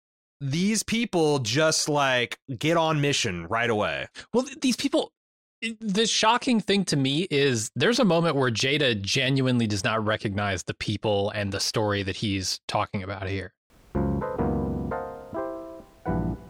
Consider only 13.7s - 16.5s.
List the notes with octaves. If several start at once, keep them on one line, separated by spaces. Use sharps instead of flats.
C#2 F#2 F3
A4 B4 C5 D#5
C#2 F#2 D#3 A#3 B3
A#4 C5 D#5 F5 F#5 A5
E4 G4 C5
A#1 G2 E3 B4 F#5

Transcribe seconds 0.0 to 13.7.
these people just like get on mission right away. Well, these people. The shocking thing to me is there's a moment where Jada genuinely does not recognize the people and the story that he's talking about here.